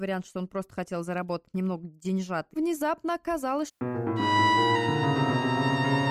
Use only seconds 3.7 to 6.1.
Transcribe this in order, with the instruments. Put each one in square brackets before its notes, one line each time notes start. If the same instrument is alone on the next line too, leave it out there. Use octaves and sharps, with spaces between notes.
[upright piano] B2
A#2
A2
[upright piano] G#2 [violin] B5
[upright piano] A2
A#2
[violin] A#5
[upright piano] D3
C#3
C3
B2
C3
C#3
C#3
C#3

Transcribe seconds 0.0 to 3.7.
вариант, что он просто хотел заработать немного деньжат. Внезапно оказалось,